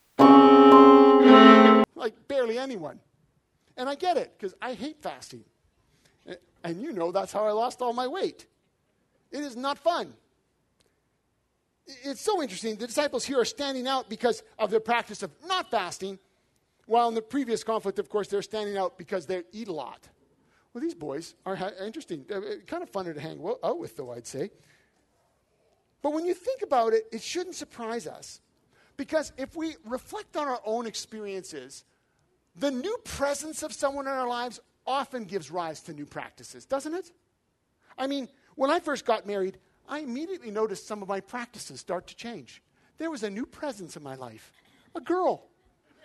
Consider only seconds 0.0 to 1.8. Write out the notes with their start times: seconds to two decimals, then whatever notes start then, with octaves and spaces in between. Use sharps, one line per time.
0.19 C#3 C4 C#6
0.72 C6
1.21 A3 C4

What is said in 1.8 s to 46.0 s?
Like, barely anyone. And I get it, because I hate fasting. And you know that's how I lost all my weight. It is not fun it's so interesting. The disciples here are standing out because of their practice of not fasting, while in the previous conflict, of course, they're standing out because they eat a lot. Well, these boys are ha- interesting. Uh, kind of funner to hang out with, though, I'd say. But when you think about it, it shouldn't surprise us. Because if we reflect on our own experiences, the new presence of someone in our lives often gives rise to new practices, doesn't it? I mean, when I first got married, I immediately noticed some of my practices start to change. There was a new presence in my life a girl.